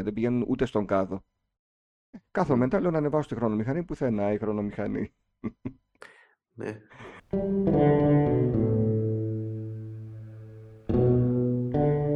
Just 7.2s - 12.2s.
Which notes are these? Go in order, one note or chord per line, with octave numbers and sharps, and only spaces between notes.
G3
E3
D3
D3
B2
A2
A2
B2
D3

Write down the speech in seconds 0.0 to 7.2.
Δεν πηγαίνουν ούτε στον κάδο. Κάθομαι μετά, λέω να ανεβάσω τη χρονομηχανή, πουθενά η χρονομηχανή. ναι.